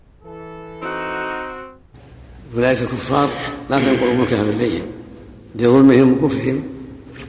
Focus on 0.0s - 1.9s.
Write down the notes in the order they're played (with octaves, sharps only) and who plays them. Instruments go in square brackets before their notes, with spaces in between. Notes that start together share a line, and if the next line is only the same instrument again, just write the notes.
[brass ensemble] E3 A4
[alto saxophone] C4 [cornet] D#4 [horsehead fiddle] F#4